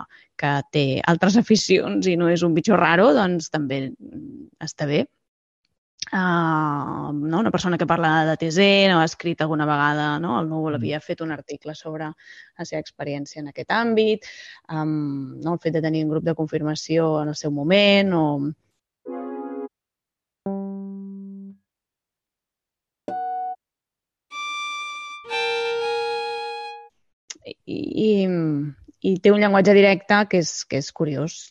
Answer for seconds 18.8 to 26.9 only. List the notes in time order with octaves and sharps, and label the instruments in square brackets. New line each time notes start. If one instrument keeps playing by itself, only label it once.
[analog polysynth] C4 C#4 F4 G#4 B4
[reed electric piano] G3
[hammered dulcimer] F#5
[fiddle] D6
[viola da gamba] A#4 [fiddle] G5 A5
[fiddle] G#5